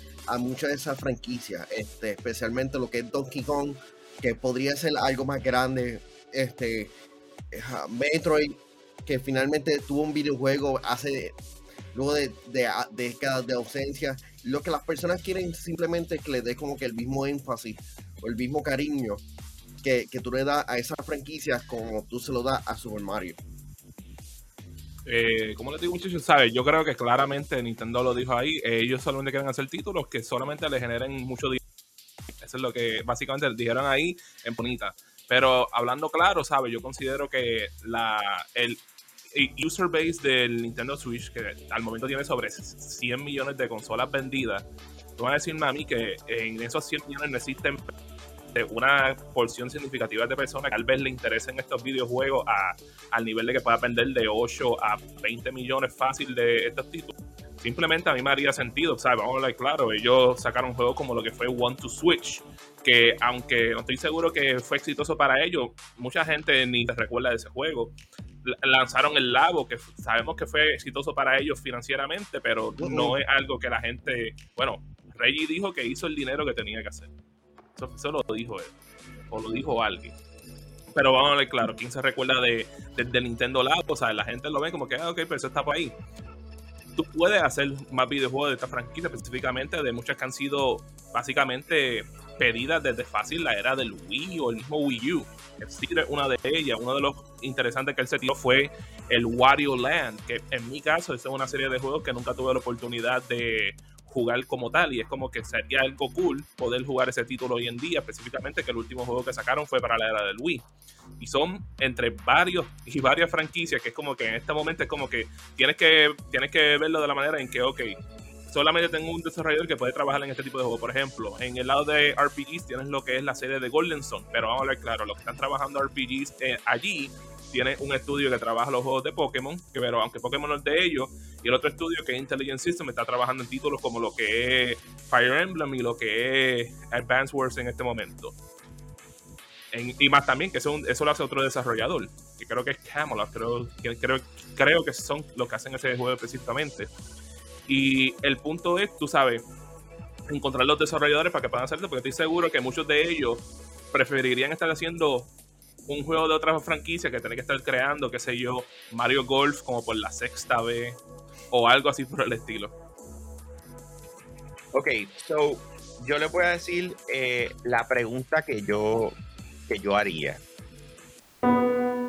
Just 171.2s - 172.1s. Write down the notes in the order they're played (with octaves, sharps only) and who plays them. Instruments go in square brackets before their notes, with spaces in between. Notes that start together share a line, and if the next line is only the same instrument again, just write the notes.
[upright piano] B3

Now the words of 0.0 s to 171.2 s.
a muchas de esas franquicias, este, especialmente lo que es Donkey Kong, que podría ser algo más grande, este, Metroid, que finalmente tuvo un videojuego hace luego de, décadas de ausencia, lo que las personas quieren simplemente que le dé como que el mismo énfasis o el mismo cariño que, tú le das a esas franquicias como tú se lo das a Super Mario. Eh, como les digo, muchachos, ¿sabes? Yo creo que claramente Nintendo lo dijo ahí. ellos solamente quieren hacer títulos que solamente le generen mucho dinero. Eso es lo que básicamente dijeron ahí en Bonita. Pero hablando claro, ¿sabes? Yo considero que la, el user base del Nintendo Switch, que al momento tiene sobre 100 millones de consolas vendidas, tú vas a decirme a mí que en esos 100 millones no existen una porción significativa de personas que tal vez le interesen estos videojuegos a, al nivel de que pueda vender de 8 a 20 millones fácil de estos títulos. Simplemente a mí me haría sentido, ¿sabes? Vamos a hablar claro, ellos sacaron un juego como lo que fue One to Switch, que aunque no estoy seguro que fue exitoso para ellos, mucha gente ni te recuerda de ese juego. lanzaron el Labo, que sabemos que fue exitoso para ellos financieramente, pero no es algo que la gente. Bueno, Reggie dijo que hizo el dinero que tenía que hacer. Eso, lo dijo él. O lo dijo alguien. Pero vamos a ver, claro, ¿quién se recuerda de, Nintendo Labo? O sea, la gente lo ve como que, ah, ok, pero eso está por ahí. Tú puedes hacer más videojuegos de esta franquicia, específicamente de muchas que han sido básicamente pedidas desde fácil la era del Wii o el mismo Wii U una de ellas. Uno de los interesantes que él se tiró fue el Wario Land, que en mi caso es una serie de juegos que nunca tuve la oportunidad de jugar como tal y es como que sería algo cool poder jugar ese título hoy en día, específicamente que el último juego que sacaron fue para la era del Wii. Y son entre varios y varias franquicias que es como que en este momento es como que tienes que, tienes que verlo de la manera en que, ok, solamente tengo un desarrollador que puede trabajar en este tipo de juegos. Por ejemplo, en el lado de RPGs tienes lo que es la serie de Golden Sun, pero vamos a ver claro, los que están trabajando RPGs eh, allí tiene un estudio que trabaja los juegos de Pokémon, que pero aunque Pokémon no es de ellos, y el otro estudio que es Intelligent System está trabajando en títulos como lo que es Fire Emblem y lo que es Advance Wars en este momento. y más también, que eso, eso, lo hace otro desarrollador, que creo que es Camelot, creo, creo, creo que son los que hacen ese juego específicamente. Y el punto es, tú sabes, encontrar los desarrolladores para que puedan hacerlo, porque estoy seguro que muchos de ellos preferirían estar haciendo un juego de otra franquicia que tener que estar creando, qué sé yo, Mario Golf como por la sexta vez o algo así por el estilo. Ok, so yo le voy a decir eh, la pregunta que yo, que yo haría.